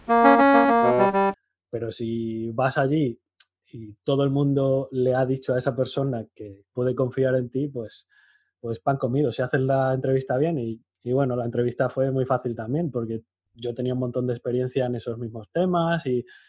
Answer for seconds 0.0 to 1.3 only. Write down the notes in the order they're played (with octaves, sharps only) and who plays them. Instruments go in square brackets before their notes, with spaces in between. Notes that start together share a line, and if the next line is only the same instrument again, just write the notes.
[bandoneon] A#3
C#4
C#4
A#3
A#3
B2
G3
G3